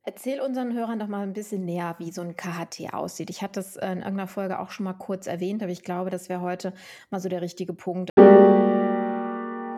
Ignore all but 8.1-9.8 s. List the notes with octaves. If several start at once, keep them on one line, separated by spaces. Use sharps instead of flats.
G3 G#3 A#3 F#4 G4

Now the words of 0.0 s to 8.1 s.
Erzähl unseren Hörern doch mal ein bisschen näher, wie so ein KHT aussieht. Ich hatte das in irgendeiner Folge auch schon mal kurz erwähnt, aber ich glaube, das wäre heute mal so der richtige Punkt.